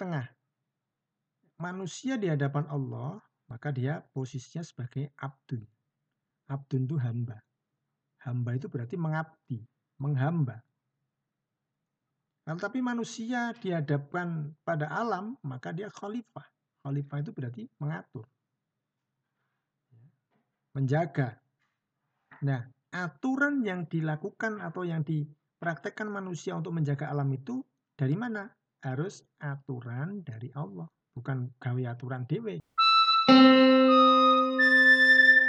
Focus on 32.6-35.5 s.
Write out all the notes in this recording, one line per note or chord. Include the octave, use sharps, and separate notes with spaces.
E6
C4 E6
D#6
A6